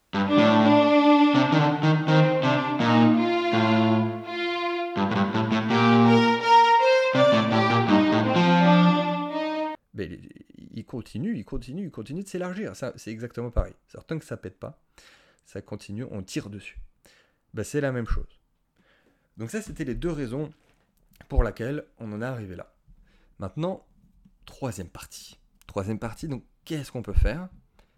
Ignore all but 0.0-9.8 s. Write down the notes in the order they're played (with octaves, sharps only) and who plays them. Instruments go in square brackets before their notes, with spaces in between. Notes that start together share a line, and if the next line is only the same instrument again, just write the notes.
[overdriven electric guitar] G2
[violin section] D4
[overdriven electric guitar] A2
[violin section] D4
[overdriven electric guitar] C3
D#3
D3
D#3
[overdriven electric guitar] D#3 [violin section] C4
[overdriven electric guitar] C3 [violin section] D4
[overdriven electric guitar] A#2 [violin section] D#4
[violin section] F4
[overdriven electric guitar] A2
[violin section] F4
[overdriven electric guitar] G2
A2
G2
A2
A2
[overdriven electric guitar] A#2 [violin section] G4
[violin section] A#4
A#4
C5
[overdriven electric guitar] C3 [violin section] D5
[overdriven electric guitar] A2
[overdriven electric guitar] A2 [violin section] G4
[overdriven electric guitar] A#2
[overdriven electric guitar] G2 [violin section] D#4
[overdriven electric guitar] A2
[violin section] C4
[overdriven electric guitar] F3
[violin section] D4
D#4